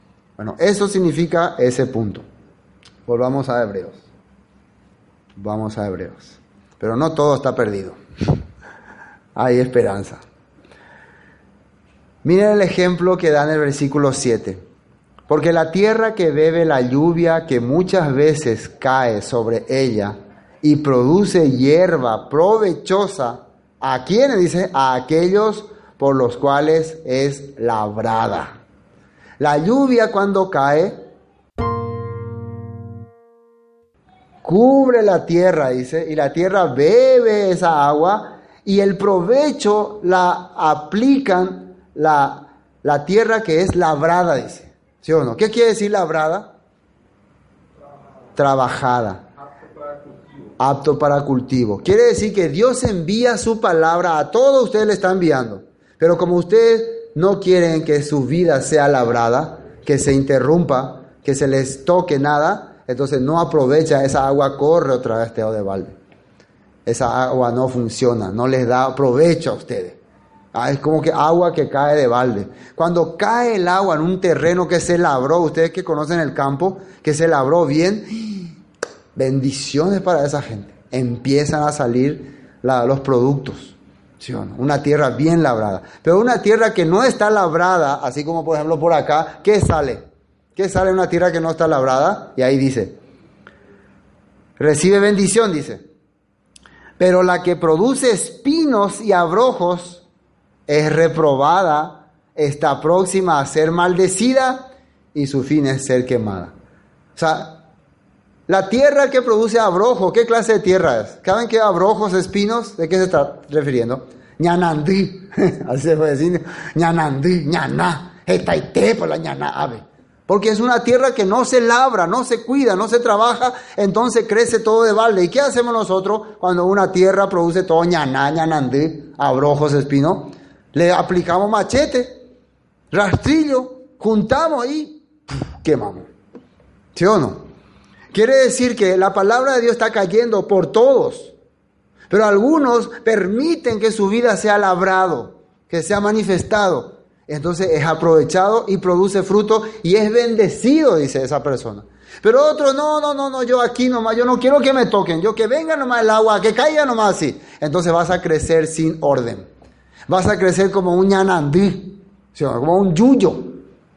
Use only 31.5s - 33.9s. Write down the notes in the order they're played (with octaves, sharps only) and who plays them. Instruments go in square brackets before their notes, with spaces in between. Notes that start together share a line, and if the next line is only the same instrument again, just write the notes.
[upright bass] G2 A#2 [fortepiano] A#3 C6